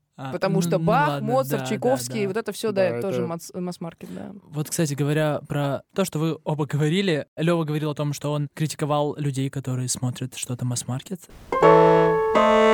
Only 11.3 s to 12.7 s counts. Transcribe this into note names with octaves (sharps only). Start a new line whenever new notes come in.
C5
E3 A4 C#5
A3 C5 D#5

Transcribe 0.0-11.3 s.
А, Потому ну, что ну Бах, ладно, Моцарт, да, Чайковский, да, да. вот это все, Да, да, тоже это- масс- масс-маркет, да. Вот, кстати говоря, про то, что вы оба говорили. Лева говорил о том, что он критиковал людей, которые смотрят что-то масс-маркет.